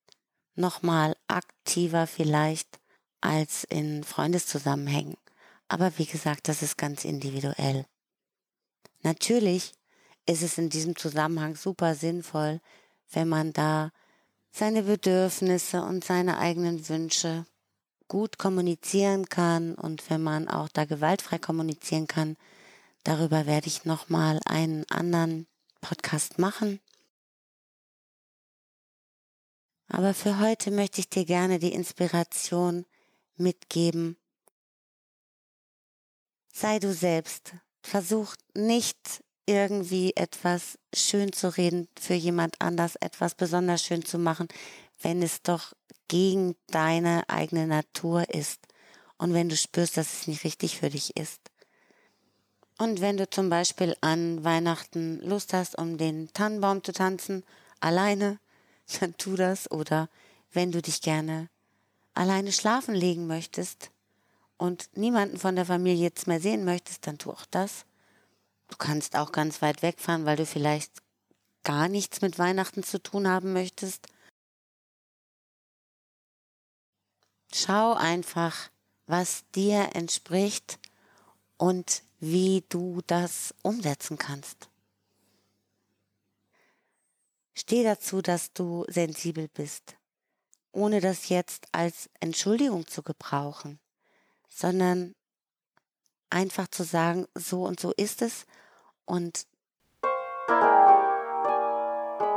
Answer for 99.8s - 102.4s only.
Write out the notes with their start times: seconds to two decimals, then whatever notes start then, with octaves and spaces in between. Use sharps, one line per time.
100.03 C5 F5 C#6
100.48 A#3 E4 D5
100.61 G#3 A#4 G5
100.86 G4 C#6 D6
101.44 D5 G#5
102.20 G#3 B5